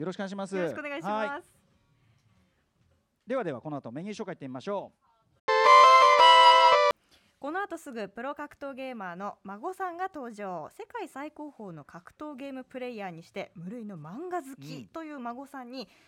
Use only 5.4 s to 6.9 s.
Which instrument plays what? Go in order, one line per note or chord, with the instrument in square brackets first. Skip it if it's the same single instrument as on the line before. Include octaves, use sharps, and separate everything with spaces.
[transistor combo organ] A4 C5
[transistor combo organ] B4 D5 [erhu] C6
[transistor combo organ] C5 E5
B4 D5
[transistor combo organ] C5 E5 [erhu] B5
[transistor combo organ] B4 D5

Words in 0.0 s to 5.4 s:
よろしくお願いします。よろしくお願いしはます。ではではこの後メニュー紹介いってみましょ